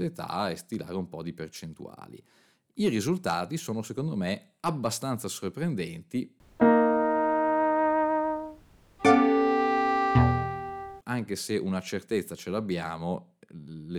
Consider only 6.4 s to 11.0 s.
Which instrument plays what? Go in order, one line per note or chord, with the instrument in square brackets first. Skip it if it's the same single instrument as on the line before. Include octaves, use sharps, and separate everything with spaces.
[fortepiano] A#3 [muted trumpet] D#4
[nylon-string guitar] B3 A4 [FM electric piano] C#4 [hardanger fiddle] G4 [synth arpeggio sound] F5 F#5 D6
[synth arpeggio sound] E2 B2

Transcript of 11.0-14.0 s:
anche se una certezza ce l'abbiamo, le